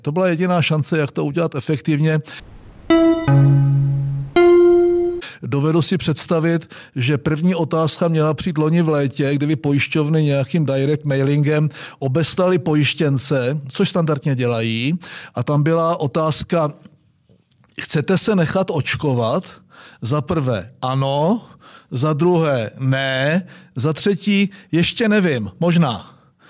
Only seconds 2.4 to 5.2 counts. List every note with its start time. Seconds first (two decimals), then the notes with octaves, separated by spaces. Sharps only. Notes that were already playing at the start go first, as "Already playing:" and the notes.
2.90 E4
3.28 C#3
4.36 F4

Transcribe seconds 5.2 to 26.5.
Dovedu si představit, že první otázka měla přijít loni v létě, kdyby pojišťovny nějakým direct mailingem obeslali pojištěnce, což standardně dělají, a tam byla otázka, chcete se nechat očkovat? Za prvé ano, za druhé ne, za třetí ještě nevím, možná.